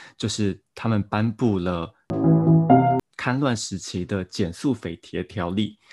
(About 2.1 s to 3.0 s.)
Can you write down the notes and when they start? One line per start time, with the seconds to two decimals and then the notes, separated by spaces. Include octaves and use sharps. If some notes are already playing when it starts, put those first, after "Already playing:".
Already playing: A1
2.24 E3
2.47 E3
2.69 C3 F5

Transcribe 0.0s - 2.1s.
就是他们颁布了